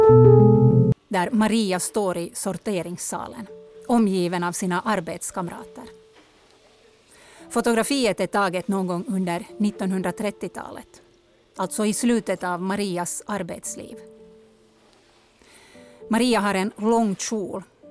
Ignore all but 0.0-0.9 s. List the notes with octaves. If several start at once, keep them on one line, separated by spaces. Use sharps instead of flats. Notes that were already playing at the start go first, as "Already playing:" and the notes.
Already playing: A4
B2
B2 G#4
G#3
C3
F3